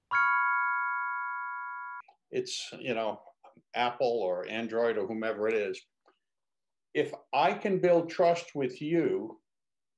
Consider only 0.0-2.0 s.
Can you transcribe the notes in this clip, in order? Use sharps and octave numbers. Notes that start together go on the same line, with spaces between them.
B5 C#6 F6 G#6 C#7